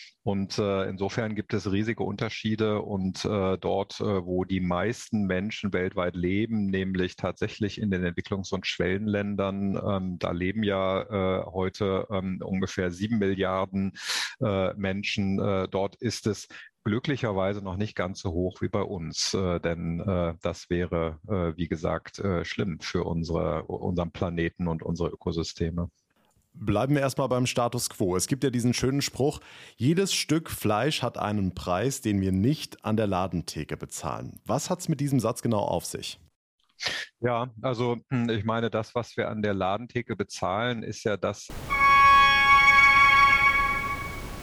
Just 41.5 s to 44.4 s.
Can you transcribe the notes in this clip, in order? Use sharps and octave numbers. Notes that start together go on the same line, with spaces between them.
C#4 C#6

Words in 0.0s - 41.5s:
Und äh, insofern gibt es riesige Unterschiede und äh, dort, äh, wo die meisten Menschen weltweit leben, nämlich tatsächlich in den Entwicklungs- und Schwellenländern, ähm, da leben ja äh, heute ähm, ungefähr sieben Milliarden äh, Menschen. Äh, dort ist es glücklicherweise noch nicht ganz so hoch wie bei uns, äh, denn äh, das wäre, äh, wie gesagt, äh, schlimm für unsere, unseren Planeten und unsere Ökosysteme. Bleiben wir erstmal beim Status quo. Es gibt ja diesen schönen Spruch, jedes Stück Fleisch hat einen Preis, den wir nicht an der Ladentheke bezahlen. Was hat es mit diesem Satz genau auf sich? Ja, also hm, ich meine, das, was wir an der Ladentheke bezahlen, ist ja das